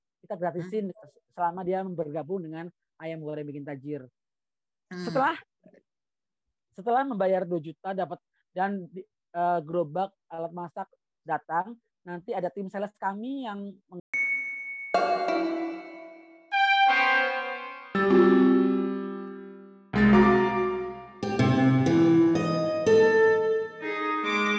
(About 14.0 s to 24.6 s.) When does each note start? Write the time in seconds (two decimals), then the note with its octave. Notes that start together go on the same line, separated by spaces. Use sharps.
14.14 C#7
14.94 F#4 F5
15.28 E4
16.52 G5
16.87 B3 C#4 C5
17.95 G3 E6 A6
18.10 C4 F4 F#4
19.93 C2 G#3 A6
20.13 F#4 F5 A#5 D6
21.23 G4
21.39 C3
21.86 E3
22.35 D#5
22.86 A4
23.81 D#4 G#4
24.24 G#3 D6